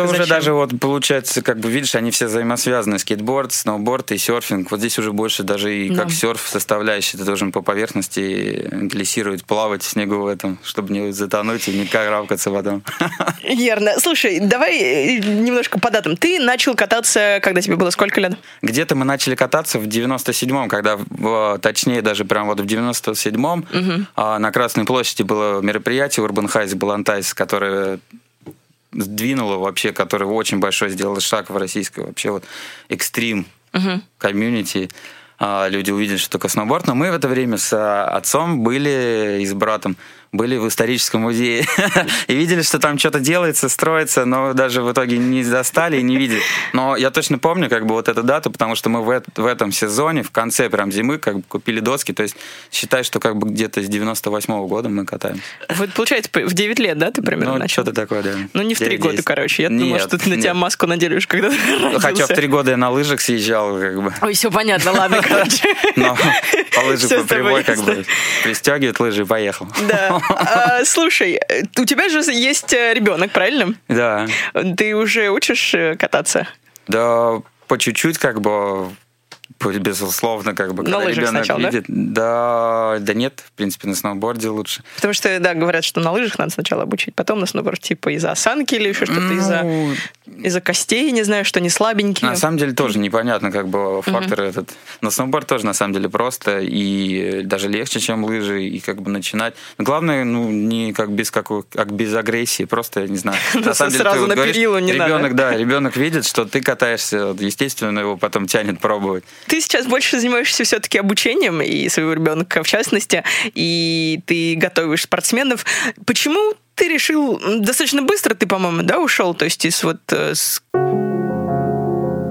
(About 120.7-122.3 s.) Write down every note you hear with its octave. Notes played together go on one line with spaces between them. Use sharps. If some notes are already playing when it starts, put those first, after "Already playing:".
C#3 F#4
G#3
F3
F2
C#3
G#3
F3
F2